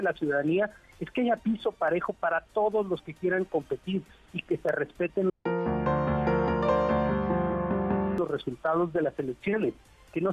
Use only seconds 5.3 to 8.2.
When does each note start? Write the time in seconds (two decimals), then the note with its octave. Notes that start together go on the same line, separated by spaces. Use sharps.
5.45 F3 A#4
5.66 D2
5.86 D3 C5
6.07 D2
6.27 F3 A#4
6.48 D2 A#4
6.62 D5
6.68 D3 C5
6.89 D2 C5
7.09 G2
7.30 F3
7.50 F3
7.71 G2
7.91 G2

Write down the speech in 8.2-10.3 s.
los resultados de las elecciones, que no